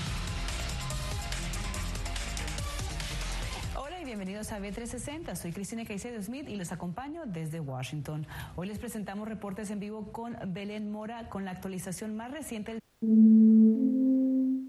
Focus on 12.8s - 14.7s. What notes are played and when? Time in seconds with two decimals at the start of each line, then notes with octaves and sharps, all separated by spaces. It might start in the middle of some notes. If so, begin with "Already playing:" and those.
13.02 A3
13.76 C4